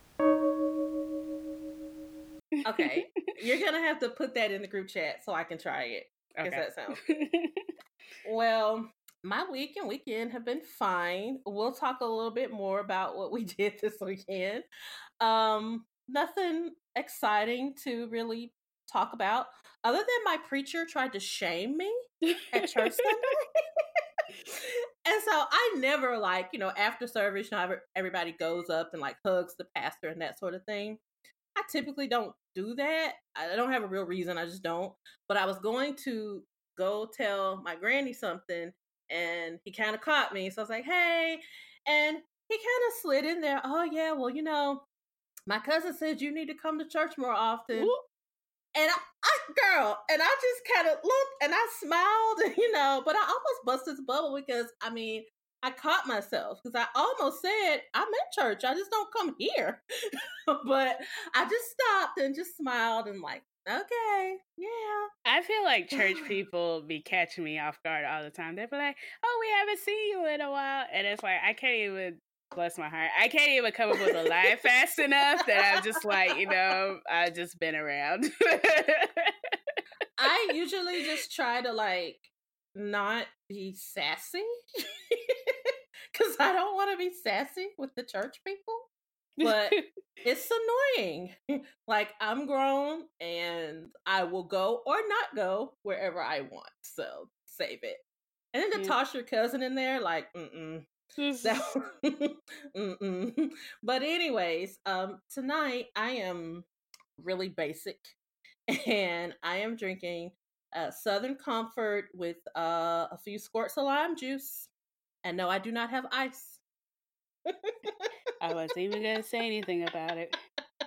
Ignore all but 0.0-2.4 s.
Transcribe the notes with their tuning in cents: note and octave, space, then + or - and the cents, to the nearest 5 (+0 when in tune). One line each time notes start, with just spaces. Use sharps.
D#4 +0 C#5 +10